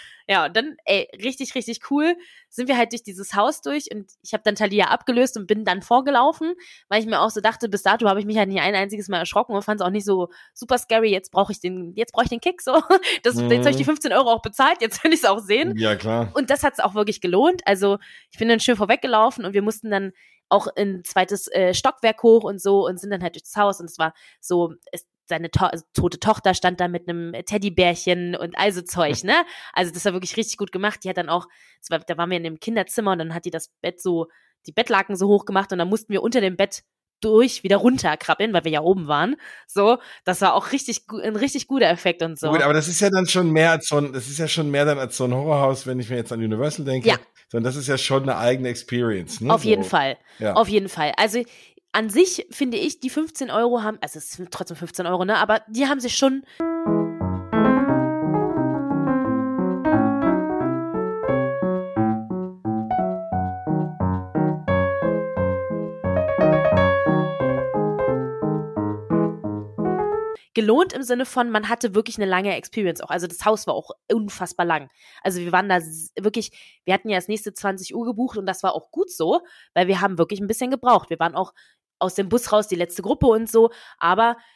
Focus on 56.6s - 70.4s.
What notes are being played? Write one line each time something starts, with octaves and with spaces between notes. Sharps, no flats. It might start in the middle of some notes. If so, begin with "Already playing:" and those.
Already playing: E4
E3 G#3
F#2
E3 G#3 A3
C4
C#4
C3 D#4
D#3 F#3
G#4
F#4
E4
C3 D#4
C#4
D#3 F#3 C#4
C4
A2 C4
F#3
D#4
A2 C#4
E4
F#3 D#4
F#4
C3 E4
F#3 A4
C5
C3 C#5
F#3
A2
F#3
A2
F#5
F#3 E5
F#2 F#5
D#3 F#3
F#2
D#3 F#3
F#2 C#5
E3 G#3 C5
F#2 C5
E3 G#3
F#2 C#5
D#5
C#5
D#3 F#3 D#5
C#5
D#5
F#2 C#5
D#3 F#3
C3 C5
C#5
C5
D#3 G#3 G#4
C5
C3 A4
D#3 G#3
G#2
E3 G#3
G#2
E3 G#3
F#4
G#4
A4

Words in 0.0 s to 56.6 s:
Ja, und dann, ey, richtig, richtig cool, sind wir halt durch dieses Haus durch und ich habe dann Talia abgelöst und bin dann vorgelaufen, weil ich mir auch so dachte, bis dato habe ich mich halt nicht ein einziges Mal erschrocken und fand es auch nicht so super scary. Jetzt brauche ich den, jetzt brauche ich den Kick so. Das, mhm. Jetzt habe ich die 15 Euro auch bezahlt, jetzt will ich es auch sehen. Ja, klar. Und das hat es auch wirklich gelohnt. Also ich bin dann schön vorweggelaufen und wir mussten dann auch ein zweites äh, Stockwerk hoch und so und sind dann halt durchs Haus und es war so, es, seine to also tote Tochter stand da mit einem Teddybärchen und all so Zeug, ne? Also das war wirklich richtig gut gemacht. Die hat dann auch, war, da waren wir in dem Kinderzimmer und dann hat die das Bett so, die Bettlaken so hoch gemacht und dann mussten wir unter dem Bett durch wieder runterkrabbeln, weil wir ja oben waren. So, das war auch richtig ein richtig guter Effekt und so. Gut, aber das ist ja dann schon mehr als so ein, das ist ja schon mehr dann als so ein Horrorhaus, wenn ich mir jetzt an Universal denke. Ja. Sondern das ist ja schon eine eigene Experience. Ne? Auf so. jeden Fall. Ja. Auf jeden Fall. Also an sich finde ich, die 15 Euro haben, also es sind trotzdem 15 Euro, ne, aber die haben sich schon